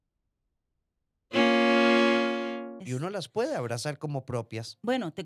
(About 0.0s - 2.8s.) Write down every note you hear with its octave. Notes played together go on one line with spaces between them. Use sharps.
A#3 C#4 F4